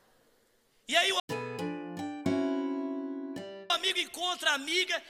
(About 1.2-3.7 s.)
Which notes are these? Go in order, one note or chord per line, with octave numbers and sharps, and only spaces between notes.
B2 B3 G#4 A4 D5 G#5
F3 D4 G#5
D4 G5
C4 C#4 E4 F#4
G3 D5